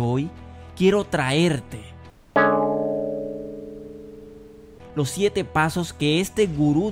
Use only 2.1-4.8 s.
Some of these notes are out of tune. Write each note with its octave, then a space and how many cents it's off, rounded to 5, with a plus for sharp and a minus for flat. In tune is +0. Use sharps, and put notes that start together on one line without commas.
D3 +10 G#3 +25 C#4 +0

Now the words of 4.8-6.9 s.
los siete pasos que este gurú